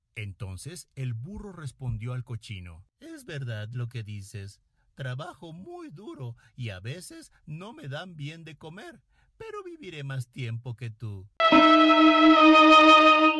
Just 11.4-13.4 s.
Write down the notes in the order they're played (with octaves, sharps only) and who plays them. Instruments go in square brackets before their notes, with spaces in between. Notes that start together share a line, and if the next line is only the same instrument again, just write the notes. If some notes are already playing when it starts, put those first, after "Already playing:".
Already playing: [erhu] E5
[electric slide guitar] D#4
[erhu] D#5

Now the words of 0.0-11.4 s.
Entonces el burro respondió al cochino. Es verdad lo que dices. Trabajo muy duro y a veces no me dan bien de comer, pero viviré más tiempo que tú.